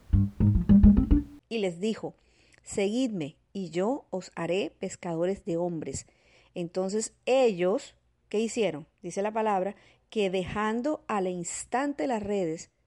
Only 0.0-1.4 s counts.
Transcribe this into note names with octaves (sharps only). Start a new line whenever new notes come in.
G2
G#2
F3
G3
G#3
C4
D4